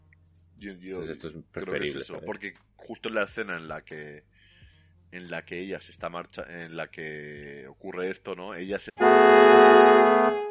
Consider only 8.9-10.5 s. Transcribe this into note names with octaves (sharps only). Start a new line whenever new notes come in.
A3 B3 F#4 G#4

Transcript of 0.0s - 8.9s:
Yo, yo Entonces esto es creo que es preferible, eso, porque justo en la escena en la que en la que ella se está marcha en la que ocurre esto no ella se